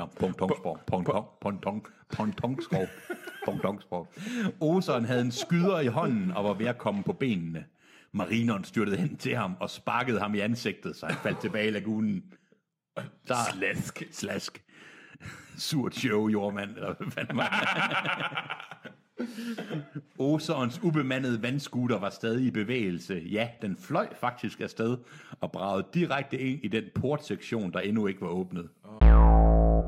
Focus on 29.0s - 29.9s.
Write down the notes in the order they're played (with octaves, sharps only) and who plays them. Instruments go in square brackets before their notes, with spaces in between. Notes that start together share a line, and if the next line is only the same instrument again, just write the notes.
[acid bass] A1